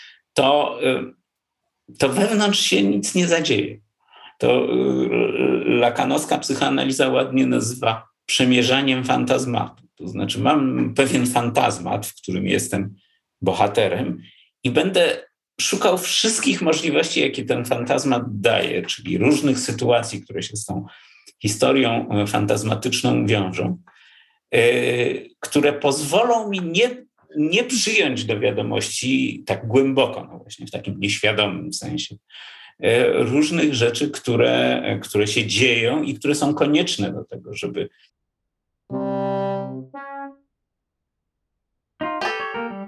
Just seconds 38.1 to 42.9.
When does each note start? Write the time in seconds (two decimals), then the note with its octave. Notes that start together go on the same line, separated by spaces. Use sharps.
38.91 C3 G3
39.93 C#4
42.01 D#4 F4
42.21 G4 A4 B4
42.40 C#5
42.54 A#3 A#4
42.70 G3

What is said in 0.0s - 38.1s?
to, y, to wewnątrz się nic nie zadzieje. To y, lakanowska psychoanaliza ładnie nazywa przemierzaniem fantazmatu. To znaczy, mam pewien fantazmat, w którym jestem bohaterem i będę szukał wszystkich możliwości, jakie ten fantazmat daje, czyli różnych sytuacji, które się z tą historią e, fantazmatyczną wiążą. E, które pozwolą mi nie, nie przyjąć do wiadomości tak głęboko, no właśnie w takim nieświadomym sensie, e, różnych rzeczy, które, które się dzieją i które są konieczne do tego, żeby